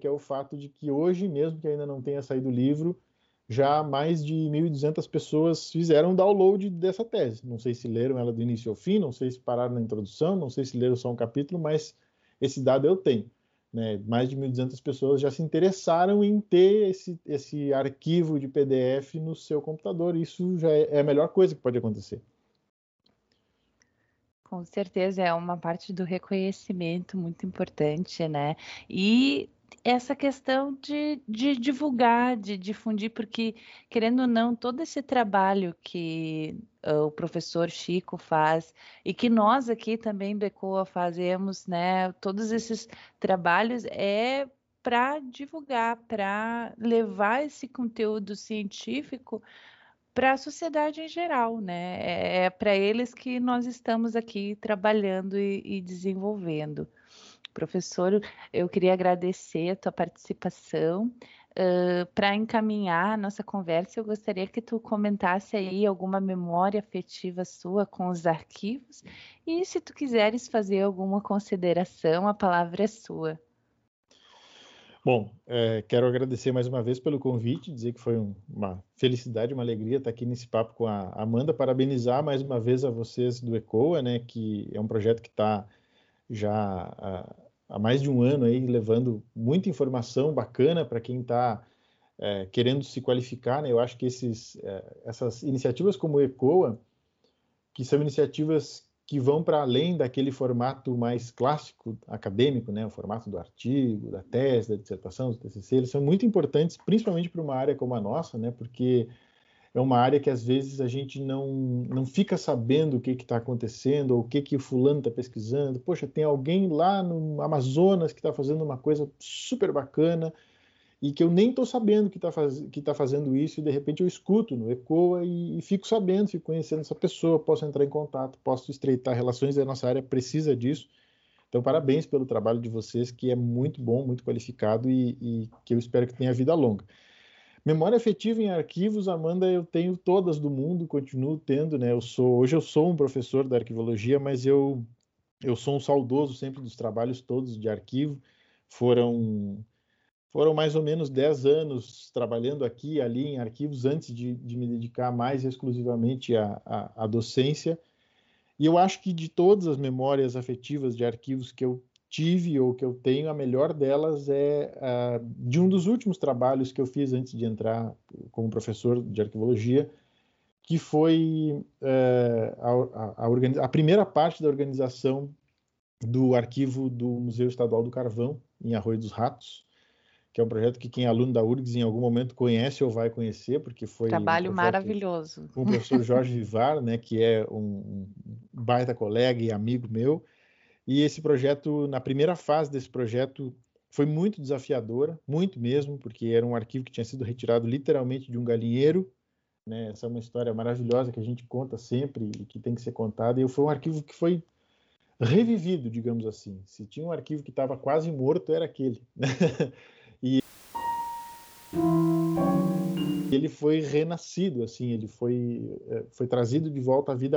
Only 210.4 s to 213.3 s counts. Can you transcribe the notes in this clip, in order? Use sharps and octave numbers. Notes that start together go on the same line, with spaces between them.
A#5
E3 E4 F4
D#3 F#3 C#4 C#5 G5
D3 F7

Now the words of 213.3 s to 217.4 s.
ele foi renascido, assim, ele foi, é, foi trazido de volta à vida